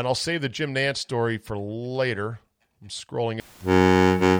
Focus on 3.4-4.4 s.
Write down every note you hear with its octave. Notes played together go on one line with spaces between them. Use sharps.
F#2
F#2